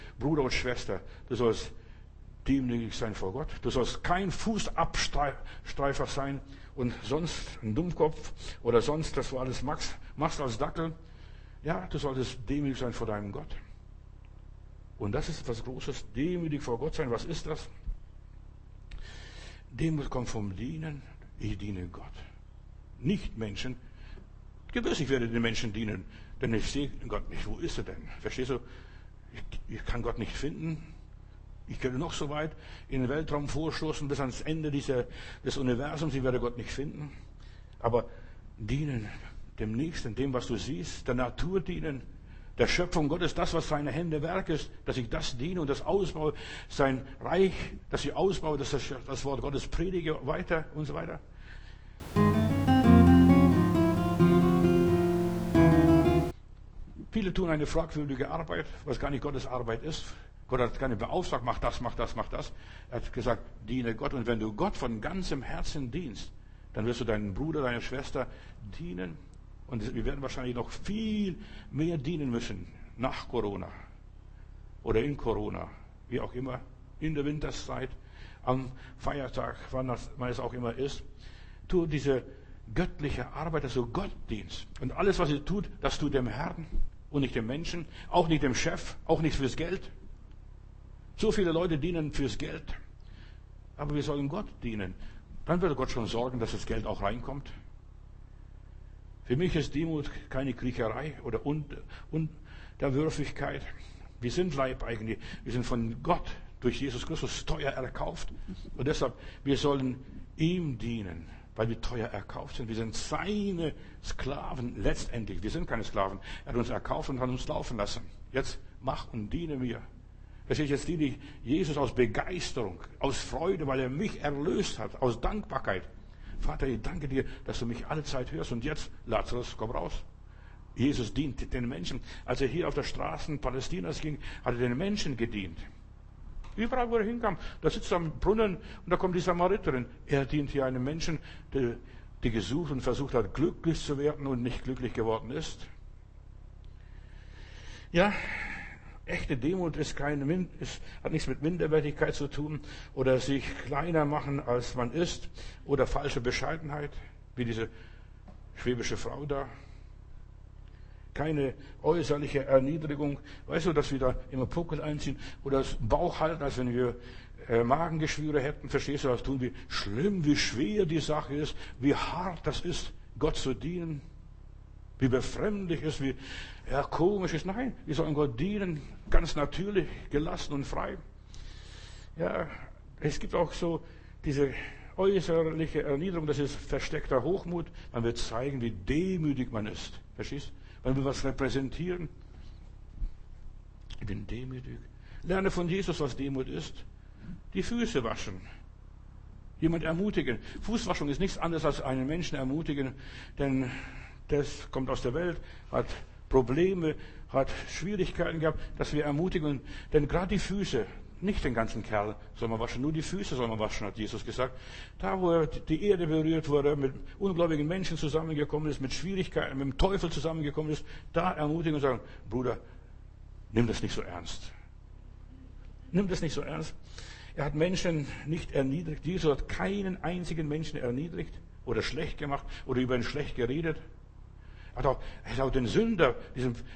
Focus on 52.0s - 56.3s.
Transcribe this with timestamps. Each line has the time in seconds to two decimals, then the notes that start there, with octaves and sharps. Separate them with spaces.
52.16 G2 D#3 G#3
52.34 A3
52.50 C#4
52.67 C4
52.84 F2 C3 F3 A#3
53.07 C4
53.29 C#4
53.51 G#2 F3 D#4
53.75 E4
53.97 F4
54.19 D2 C3 F3 F4
54.32 F4
54.41 F#4
54.64 F4
54.87 A2 F3
55.55 D#2 C#3 E3 E4
55.71 D#4
55.88 E4
56.05 F4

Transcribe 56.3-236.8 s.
Viele tun eine fragwürdige Arbeit, was gar nicht Gottes Arbeit ist. Gott hat keine beauftragt, mach das, mach das, mach das. Er hat gesagt, diene Gott. Und wenn du Gott von ganzem Herzen dienst, dann wirst du deinen Bruder, deine Schwester dienen. Und wir werden wahrscheinlich noch viel mehr dienen müssen nach Corona oder in Corona, wie auch immer, in der Winterszeit, am Feiertag, wann es auch immer ist. Tu diese göttliche Arbeit, dass du Gott dienst. Und alles, was ihr tut, das tut dem Herrn und nicht dem Menschen, auch nicht dem Chef, auch nicht fürs Geld. So viele Leute dienen fürs Geld. Aber wir sollen Gott dienen. Dann wird Gott schon sorgen, dass das Geld auch reinkommt. Für mich ist Demut keine Kriecherei oder Unterwürfigkeit. Wir sind Leib eigentlich. Wir sind von Gott durch Jesus Christus teuer erkauft. Und deshalb, wir sollen ihm dienen, weil wir teuer erkauft sind. Wir sind seine Sklaven letztendlich. Wir sind keine Sklaven. Er hat uns erkauft und hat uns laufen lassen. Jetzt mach und diene mir. Verstehe ich jetzt die, die Jesus aus Begeisterung, aus Freude, weil er mich erlöst hat, aus Dankbarkeit. Vater, ich danke dir, dass du mich alle Zeit hörst. Und jetzt, Lazarus, komm raus. Jesus dient den Menschen. Als er hier auf der Straßen Palästinas ging, hat er den Menschen gedient. Überall, wo er hinkam, da sitzt er am Brunnen und da kommt die Samariterin. Er dient hier einem Menschen, der, der gesucht und versucht hat, glücklich zu werden und nicht glücklich geworden ist. Ja, Echte Demut ist keine, ist, hat nichts mit Minderwertigkeit zu tun oder sich kleiner machen, als man ist oder falsche Bescheidenheit, wie diese schwäbische Frau da. Keine äußerliche Erniedrigung. Weißt du, dass wir da immer Puckel einziehen oder das Bauch halten, als wenn wir äh, Magengeschwüre hätten. Verstehst du, was tun? Wie schlimm, wie schwer die Sache ist, wie hart das ist, Gott zu dienen wie befremdlich ist, wie ja, komisch ist. Nein, wir sollen Gott dienen, ganz natürlich, gelassen und frei. Ja, es gibt auch so diese äußerliche Erniedrigung, das ist versteckter Hochmut. Man wird zeigen, wie demütig man ist. Verstehst? Man will was repräsentieren. Ich bin demütig. Lerne von Jesus, was Demut ist. Die Füße waschen. Jemand ermutigen. Fußwaschung ist nichts anderes als einen Menschen ermutigen, denn das kommt aus der Welt, hat Probleme, hat Schwierigkeiten gehabt, dass wir ermutigen. Denn gerade die Füße, nicht den ganzen Kerl soll man waschen, nur die Füße soll man waschen, hat Jesus gesagt. Da, wo er die Erde berührt wurde, mit ungläubigen Menschen zusammengekommen ist, mit Schwierigkeiten, mit dem Teufel zusammengekommen ist, da ermutigen und sagen, Bruder, nimm das nicht so ernst. Nimm das nicht so ernst. Er hat Menschen nicht erniedrigt. Jesus hat keinen einzigen Menschen erniedrigt oder schlecht gemacht oder über ihn schlecht geredet. Er hat auch, hat auch den Sünder, diesen